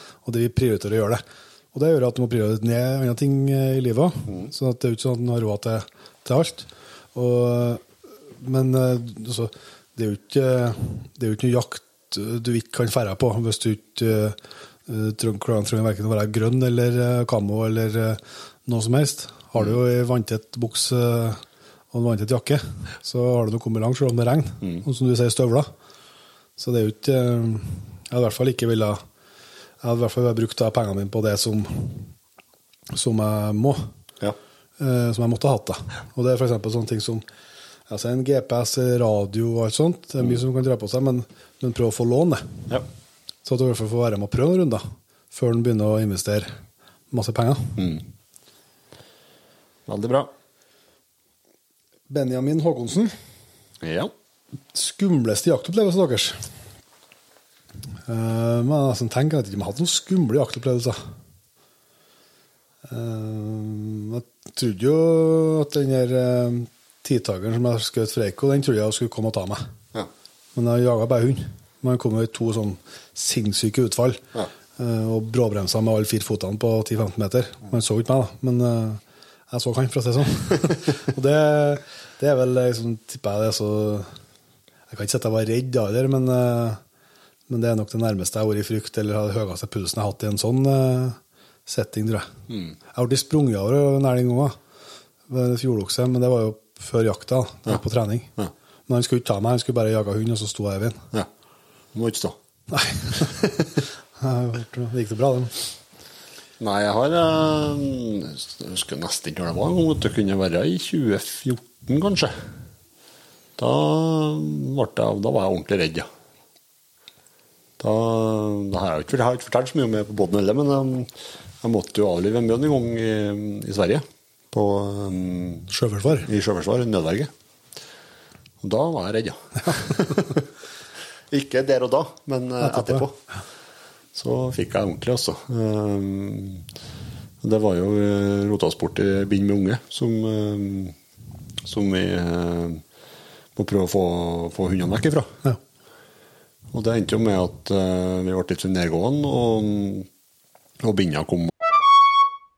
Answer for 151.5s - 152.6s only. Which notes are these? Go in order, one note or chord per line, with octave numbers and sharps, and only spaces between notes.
E5
D6
C#6